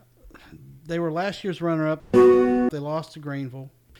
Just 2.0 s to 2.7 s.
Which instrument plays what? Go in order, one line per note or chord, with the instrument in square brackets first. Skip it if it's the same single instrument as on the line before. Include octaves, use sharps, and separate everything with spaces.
[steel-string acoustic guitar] B3 [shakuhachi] F#4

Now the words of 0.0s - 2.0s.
They were last year's runner-up.